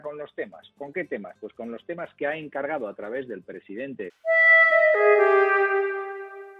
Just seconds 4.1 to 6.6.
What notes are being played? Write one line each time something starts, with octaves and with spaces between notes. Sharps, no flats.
E5
D#5
G#4
G4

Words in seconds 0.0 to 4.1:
con los temas. ¿Con qué temas? Pues con los temas que ha encargado a través del presidente